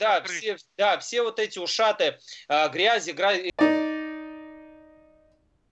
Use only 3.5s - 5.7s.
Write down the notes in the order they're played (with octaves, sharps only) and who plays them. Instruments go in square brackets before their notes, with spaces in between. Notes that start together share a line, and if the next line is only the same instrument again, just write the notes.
[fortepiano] D#4 D5